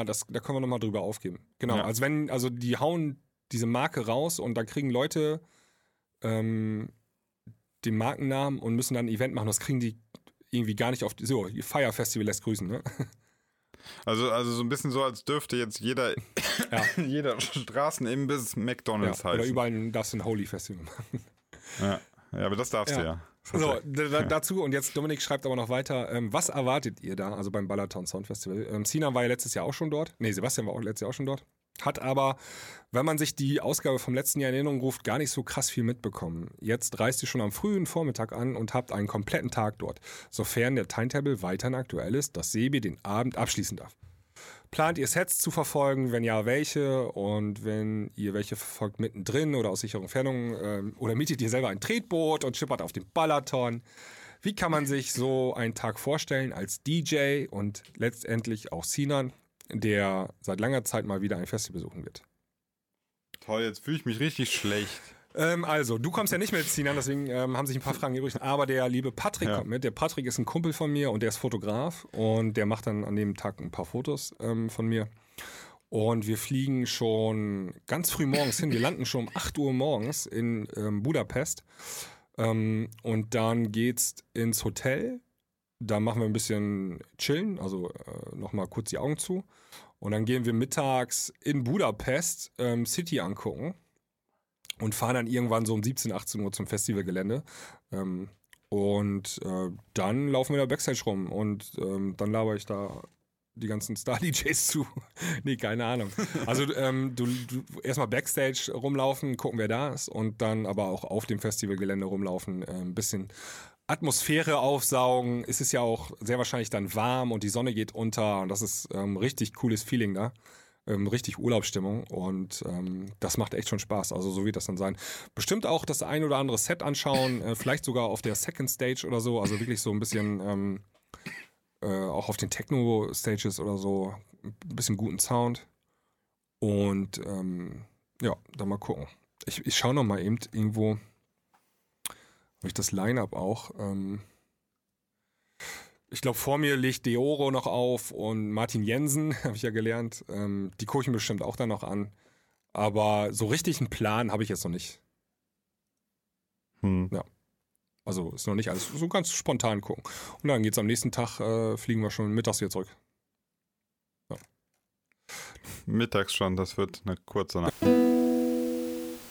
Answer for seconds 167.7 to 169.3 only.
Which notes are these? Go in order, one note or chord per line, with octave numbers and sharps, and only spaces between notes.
B3 E4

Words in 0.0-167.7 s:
Das, da können wir nochmal drüber aufgeben. Genau. Ja. Also wenn, also die hauen diese Marke raus und da kriegen Leute ähm, den Markennamen und müssen dann ein Event machen. Das kriegen die irgendwie gar nicht auf die, so, Fire Festival lässt grüßen, ne? Also, also so ein bisschen so, als dürfte jetzt jeder, jeder Straßenimbiss McDonalds Ja, oder heißen. überall darfst du ein Holy Festival machen. Ja. ja, aber das darfst du Ja. ja. Das hast So, dazu und jetzt Dominik schreibt aber noch weiter. Ähm, was erwartet ihr da, also beim Balaton Sound Festival? Ähm, Sinan war ja letztes Jahr auch schon dort. Nee, Sebastian war auch letztes Jahr auch schon dort. Hat aber, wenn man sich die Ausgabe vom letzten Jahr in Erinnerung ruft, gar nicht so krass viel mitbekommen. Jetzt reist ihr schon am frühen Vormittag an und habt einen kompletten Tag dort, sofern der Timetable weiterhin aktuell ist, dass Sebi den Abend abschließen darf. Plant ihr Sets zu verfolgen? Wenn ja, welche? Und wenn ihr welche verfolgt mittendrin oder aus sicherer Entfernung? Ähm, oder mietet ihr selber ein Tretboot und schippert auf den Balaton? Wie kann man sich so einen Tag vorstellen als DJ und letztendlich auch Sinan, der seit langer Zeit mal wieder ein Festival besuchen wird? Toll, jetzt fühle ich mich richtig schlecht. Ähm, also, du kommst ja nicht mit, Sinan, deswegen ähm, haben sich ein paar Fragen übrig. Aber der liebe Patrick Ja. kommt mit. Der Patrick ist ein Kumpel von mir und der ist Fotograf und der macht dann an dem Tag ein paar Fotos ähm, von mir. Und wir fliegen schon ganz früh morgens hin. Wir landen schon um 8 Uhr morgens in ähm, Budapest. Ähm, und dann geht's ins Hotel. Da machen wir ein bisschen chillen, also äh, nochmal kurz die Augen zu. Und dann gehen wir mittags in Budapest ähm, City angucken und fahren dann irgendwann so um 17, 18 Uhr zum Festivalgelände. Ähm, und äh, dann laufen wir da Backstage rum und ähm, dann laber ich da die ganzen Star-DJs zu. nee, keine Ahnung. Also ähm, du, du erstmal Backstage rumlaufen, gucken, wer da ist und dann aber auch auf dem Festivalgelände rumlaufen, äh, ein bisschen Atmosphäre aufsaugen. Es ist ja auch sehr wahrscheinlich dann warm und die Sonne geht unter und das ist ähm, richtig cooles Feeling da. Ähm, richtig Urlaubsstimmung und ähm, das macht echt schon Spaß. Also so wird das dann sein. Bestimmt auch das ein oder andere Set anschauen, äh, vielleicht sogar auf der Second Stage oder so. Also wirklich so ein bisschen ähm, äh, auch auf den Techno-Stages oder so ein bisschen guten Sound. Und ähm, ja, dann mal gucken. Ich, ich schaue noch mal eben irgendwo, ich das Line-Up auch. Ähm, ich glaube, vor mir liegt Deoro noch auf und Martin Jensen, habe ich ja gelernt. Ähm, die gucke ich mir bestimmt auch dann noch an. Aber so richtig einen Plan habe ich jetzt noch nicht. Hm. Ja. Also ist noch nicht alles so ganz spontan gucken. Und dann geht's am nächsten Tag, äh, fliegen wir schon mittags wieder zurück. Mittags schon, das wird eine kurze Nacht.